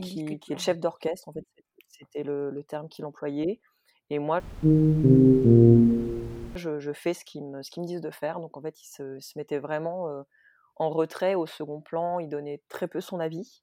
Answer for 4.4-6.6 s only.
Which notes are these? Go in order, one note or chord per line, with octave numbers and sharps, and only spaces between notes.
D#3
C3
A#2